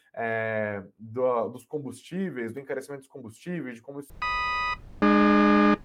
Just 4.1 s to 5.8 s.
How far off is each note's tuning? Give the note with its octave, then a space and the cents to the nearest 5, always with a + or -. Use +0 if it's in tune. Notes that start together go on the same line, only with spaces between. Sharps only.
B5 +0 D#6 +0
G#3 +0 D4 +40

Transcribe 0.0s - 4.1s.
é, do, dos combustíveis, do encarecimento dos combustíveis, de como isso